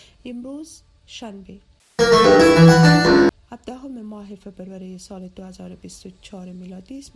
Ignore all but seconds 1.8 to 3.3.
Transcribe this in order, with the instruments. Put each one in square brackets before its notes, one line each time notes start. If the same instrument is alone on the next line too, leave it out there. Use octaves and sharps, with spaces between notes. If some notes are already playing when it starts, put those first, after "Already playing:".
[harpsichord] A#3
A3
G2
E4
E3
F#5
D4
C#2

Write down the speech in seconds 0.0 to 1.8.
امروز شنبه